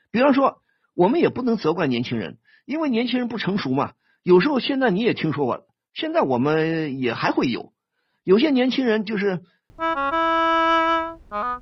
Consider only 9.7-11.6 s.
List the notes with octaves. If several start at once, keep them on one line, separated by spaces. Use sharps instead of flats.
E4
C#4
E4
G#3
B3